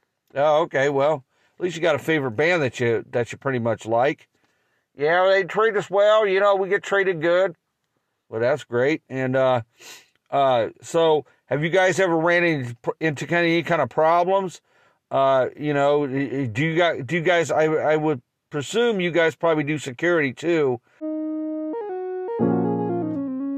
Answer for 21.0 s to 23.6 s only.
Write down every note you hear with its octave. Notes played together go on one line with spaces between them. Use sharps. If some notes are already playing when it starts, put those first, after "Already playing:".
Already playing: D#4
A#4
G#4
F#4
A#4
A#2 F3 A#3 C#4 G#4
F#4
G#4
G#4
F4
D#4
C#4
C4
C#4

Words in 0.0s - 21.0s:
Oh, okay. Well, at least you got a favorite band that you, that you pretty much like. Yeah, they treat us well. You know, we get treated good. Well, that's great. And uh, uh, so, have you guys ever ran into, into kind of any kind of problems? Uh, you know, do you guys? Do you guys? I I would presume you guys probably do security too,